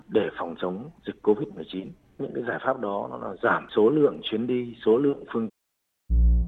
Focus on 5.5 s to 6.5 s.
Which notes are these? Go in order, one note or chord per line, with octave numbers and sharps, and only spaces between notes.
A#1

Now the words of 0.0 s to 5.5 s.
để phòng chống dịch Covid-19 những cái giải pháp đó nó là giảm số lượng chuyến đi, số lượng phương